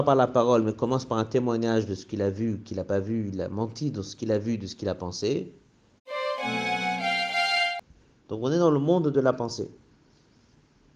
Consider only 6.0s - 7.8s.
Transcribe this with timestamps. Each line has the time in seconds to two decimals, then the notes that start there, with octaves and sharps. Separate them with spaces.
6.10 C5 D5
6.41 B2 F#3 A3 C4 F#5 G#5
7.02 F5 G5
7.33 F5 G5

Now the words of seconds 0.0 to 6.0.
par la parole, mais commence par un témoignage de ce qu'il a vu, qu'il n'a pas vu, il a menti de ce qu'il a vu, de ce qu'il a pensé.